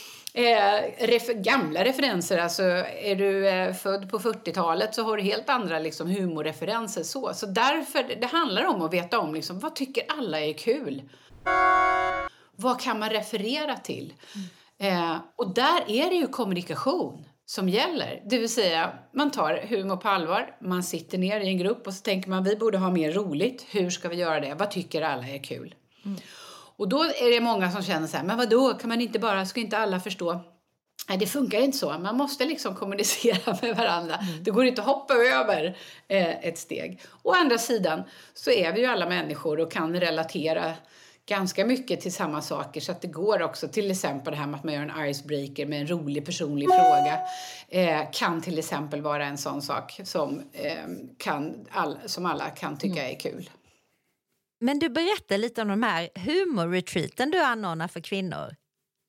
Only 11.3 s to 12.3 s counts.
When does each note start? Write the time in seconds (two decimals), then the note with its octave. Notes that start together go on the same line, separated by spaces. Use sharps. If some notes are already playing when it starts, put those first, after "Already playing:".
11.46 E4 F#4 C#5 F5 F#5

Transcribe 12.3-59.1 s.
Vad kan man referera till? Eh, och där är det ju kommunikation som gäller. Det vill säga, man tar humor på allvar, man sitter ner i en grupp och så tänker man vi borde ha mer roligt. Hur ska vi göra det? Vad tycker alla är kul? Mm. Och då är det många som känner så här, men vad då kan man inte bara, ska inte alla förstå? Nej, det funkar inte så. Man måste liksom kommunicera med varandra. Mm. Det går inte att hoppa över eh, ett steg. Å andra sidan så är vi ju alla människor och kan relatera ganska mycket till samma saker så att det går också. Till exempel det här med att man gör en icebreaker med en rolig personlig fråga eh, kan till exempel vara en sån sak som, eh, kan all, som alla kan tycka mm. är kul. Men du berättar lite om de här humorretreaten du anordnar för kvinnor.